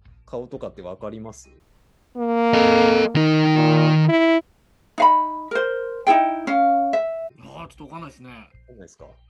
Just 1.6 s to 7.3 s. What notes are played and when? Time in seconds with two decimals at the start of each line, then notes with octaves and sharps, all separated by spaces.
2.17 A#3
2.53 A4 D#5
3.15 D#3 D#4
3.55 A#2
4.09 E4
4.98 D#4 F5 B5
5.51 A#4 C5
6.07 D#4 E4 G#4 G5
6.47 C#4 F5
6.93 E5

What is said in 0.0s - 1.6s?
顔とかってわかります？